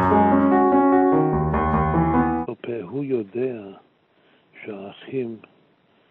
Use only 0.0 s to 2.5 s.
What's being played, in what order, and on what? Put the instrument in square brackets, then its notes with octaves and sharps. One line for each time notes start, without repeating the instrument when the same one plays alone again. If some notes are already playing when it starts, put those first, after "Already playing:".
Already playing: [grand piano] F#2
G#3
C#4
F#4
C#4
F#4
D#3
D#2
D#2
D#2
E3
B3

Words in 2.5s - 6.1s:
לו פה, הוא יודע שהאחים,